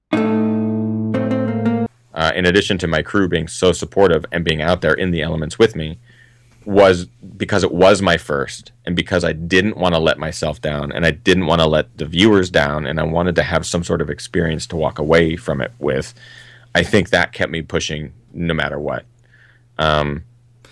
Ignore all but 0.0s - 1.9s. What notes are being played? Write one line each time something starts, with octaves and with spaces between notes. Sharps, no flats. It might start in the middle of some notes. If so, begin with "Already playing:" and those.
A2 A3 D#4
A2 A3 C4
C4
A#3
A#3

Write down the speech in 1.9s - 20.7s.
uh, in addition to my crew being so supportive and being out there in the elements with me, was because it was my first and because I didn't want to let myself down and I didn't want to let the viewers down and I wanted to have some sort of experience to walk away from it with. I think that kept me pushing no matter what. Um,